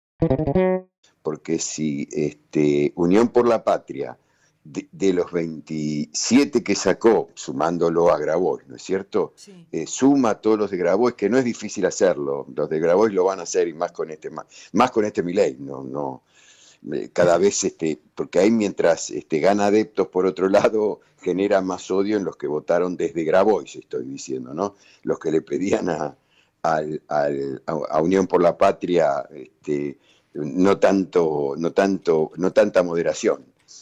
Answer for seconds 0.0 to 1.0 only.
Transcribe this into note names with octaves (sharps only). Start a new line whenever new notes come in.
E3
C3
D#3
C#3
F#3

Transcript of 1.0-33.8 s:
porque si este, Unión por la Patria, de, los 27 que sacó, sumándolo a Grabois, ¿no es cierto? Eh, suma a todos los de Grabois, que no es difícil hacerlo, los de Grabois lo van a hacer y más con este, más, más con este Milei, no, no, cada vez, este, porque ahí mientras este, gana adeptos por otro lado, genera más odio en los que votaron desde Grabois, estoy diciendo, ¿no? Los que le pedían a, a, Unión por la Patria este, no, tanto, no, tanto, no tanta moderación.